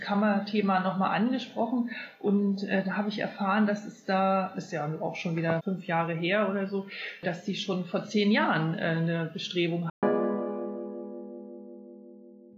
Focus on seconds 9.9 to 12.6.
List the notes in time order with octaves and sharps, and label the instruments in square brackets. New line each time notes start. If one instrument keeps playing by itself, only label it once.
[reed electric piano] G#3 B3 F4 B4 D5 G#5